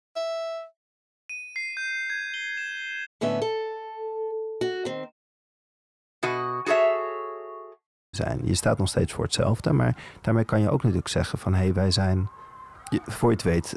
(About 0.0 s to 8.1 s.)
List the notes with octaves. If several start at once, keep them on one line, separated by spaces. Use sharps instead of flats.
E5
D#7
C7
G6
G#6
G7
E7
A2 D3 B3 C#4 E5
A4
F#4
D#3 C4
B2 F#4 D#5
F#4 G#4 A4 C#5 E5